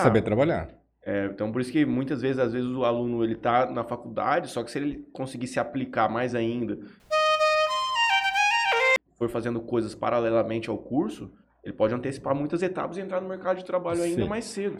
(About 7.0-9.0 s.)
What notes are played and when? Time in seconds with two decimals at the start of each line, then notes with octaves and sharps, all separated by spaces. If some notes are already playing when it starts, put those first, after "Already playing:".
7.11 D#5
7.39 D#5
7.68 C6
7.95 A#5
8.10 G5
8.23 G5
8.33 G5
8.37 G#5
8.51 A#5
8.65 G5
8.72 A#4
8.80 C5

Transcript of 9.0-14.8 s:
for fazendo coisas paralelamente ao curso, ele pode antecipar muitas etapas e entrar no mercado de trabalho ainda sim, mais cedo.